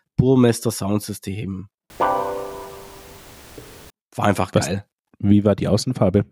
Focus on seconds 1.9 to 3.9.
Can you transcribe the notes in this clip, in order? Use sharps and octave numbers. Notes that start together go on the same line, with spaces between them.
G2 C3 G4 B4